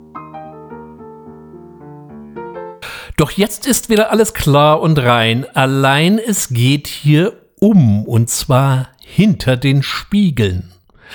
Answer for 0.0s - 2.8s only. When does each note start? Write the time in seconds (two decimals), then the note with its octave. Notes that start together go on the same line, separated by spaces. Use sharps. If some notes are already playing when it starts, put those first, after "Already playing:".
Already playing: D#2
0.15 D#3 C6 D#6
0.33 D#5 G5
0.43 D#2
0.52 A4
0.66 A4
0.70 D#2 A#4
0.98 D#2 A4
1.26 D#2
1.53 F3
1.80 D3
2.09 D2
2.36 F3 A#4
2.54 A4 C5